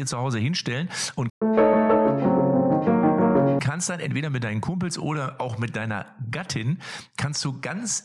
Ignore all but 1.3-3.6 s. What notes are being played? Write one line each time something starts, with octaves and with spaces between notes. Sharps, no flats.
A3
D#4 A4 C#5
A3
D#4 A4 C#5
C#3
F#3 C4
C#3
F#3 C4
D#3
F#3 A#3
D#3
F#3 A#3
C#3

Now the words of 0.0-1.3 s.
dir zu Hause hinstellen und